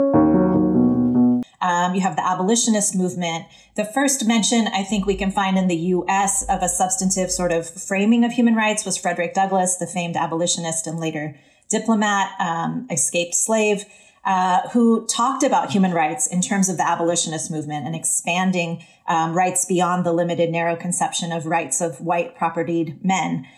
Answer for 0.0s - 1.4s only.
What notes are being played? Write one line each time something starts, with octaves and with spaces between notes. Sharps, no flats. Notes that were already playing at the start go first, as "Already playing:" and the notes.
Already playing: C#4
D#2
F#3
D#2
B2
B2
B2